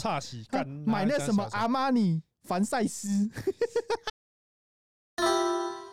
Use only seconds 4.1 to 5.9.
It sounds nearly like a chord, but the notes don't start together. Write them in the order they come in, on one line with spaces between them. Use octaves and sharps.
F4 E4 G4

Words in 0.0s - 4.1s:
差干买那什么阿玛尼、凡赛斯，